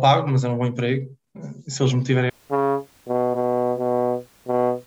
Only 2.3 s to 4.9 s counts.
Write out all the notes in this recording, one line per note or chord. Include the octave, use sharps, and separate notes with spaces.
C#3
B2
B2
B2
B2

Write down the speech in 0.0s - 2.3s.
pago, mas era um bom emprego. E se eles me tiverem